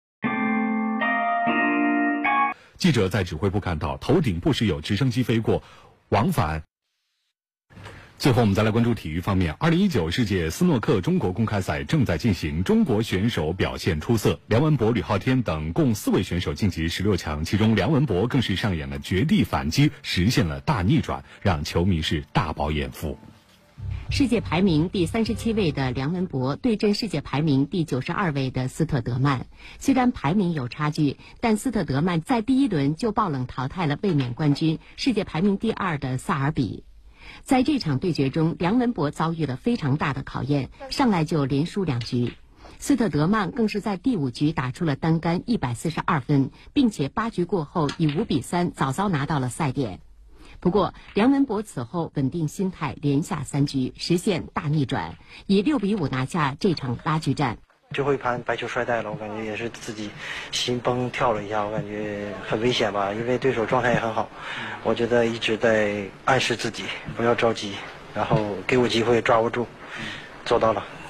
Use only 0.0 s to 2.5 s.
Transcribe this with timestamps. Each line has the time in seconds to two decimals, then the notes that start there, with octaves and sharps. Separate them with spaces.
0.24 A3 C4 D6
1.01 D#5 F5 A#5 D6 D#6
1.47 A#3 D4 F4 D#5
2.25 F#5 G#5 C#6 D6